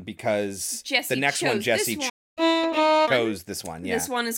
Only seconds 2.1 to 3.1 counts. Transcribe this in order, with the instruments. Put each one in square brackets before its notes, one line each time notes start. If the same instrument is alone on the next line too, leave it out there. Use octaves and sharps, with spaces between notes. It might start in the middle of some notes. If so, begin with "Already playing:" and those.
[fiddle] E4
D#4